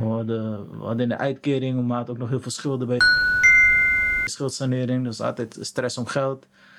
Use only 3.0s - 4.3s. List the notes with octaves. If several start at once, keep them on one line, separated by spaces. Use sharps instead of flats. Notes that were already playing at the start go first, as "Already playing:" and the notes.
F#6
C7